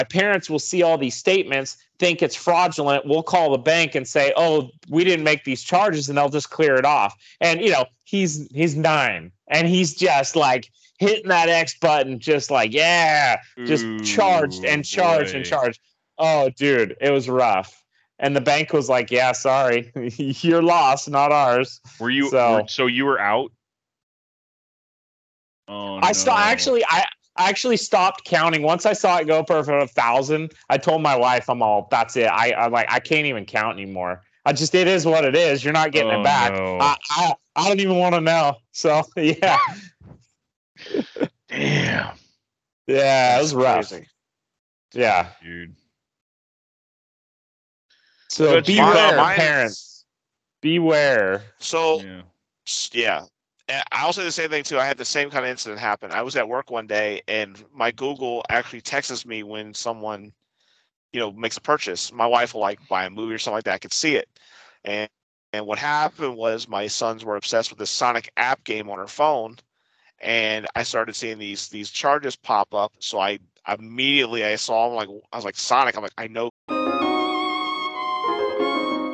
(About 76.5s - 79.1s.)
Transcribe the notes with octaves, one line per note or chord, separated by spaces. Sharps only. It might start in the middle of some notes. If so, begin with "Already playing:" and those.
C4 D#4 D#6
C#4 F4
D#4 F#4 C#6
C6
A#4
F4 G#4
G#4 C5
G#4 C5
C#4 F4 C#6
C4 D#4
C4 D#4